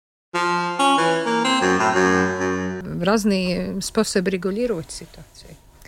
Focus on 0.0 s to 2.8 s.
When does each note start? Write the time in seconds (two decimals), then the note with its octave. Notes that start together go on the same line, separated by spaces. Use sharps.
0.34 F3
0.79 C#4
0.98 E3
1.25 A#3
1.44 C4
1.61 F#2
1.79 A2
1.95 F#2
2.40 F#2